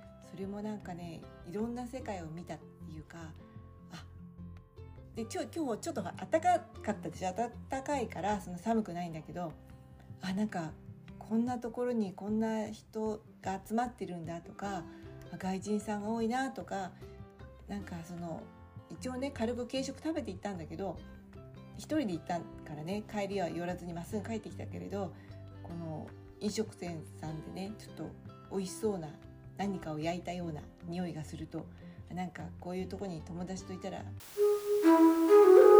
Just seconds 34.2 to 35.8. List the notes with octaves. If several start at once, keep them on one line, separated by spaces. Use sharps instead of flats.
G#4
E4
G#4
F#4
C5
G#4